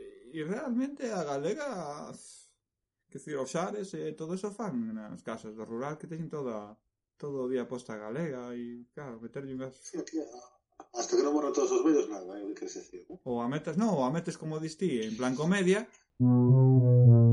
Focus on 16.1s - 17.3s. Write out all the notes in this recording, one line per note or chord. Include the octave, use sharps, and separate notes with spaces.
B2
C3
B2
A#2